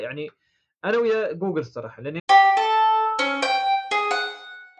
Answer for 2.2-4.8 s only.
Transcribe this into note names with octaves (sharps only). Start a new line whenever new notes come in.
G4
A4
C#4
G5
G#4
F#5